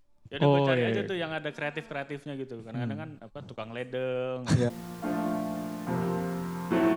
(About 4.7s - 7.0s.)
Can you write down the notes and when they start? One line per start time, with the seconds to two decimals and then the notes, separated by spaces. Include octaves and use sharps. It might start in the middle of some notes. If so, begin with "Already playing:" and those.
Already playing: A#2 F3 A#3
5.02 A#2 F3 A3 D4 F4
5.87 F2 C3 F3 A#3
6.70 A2 F#3 A3 C4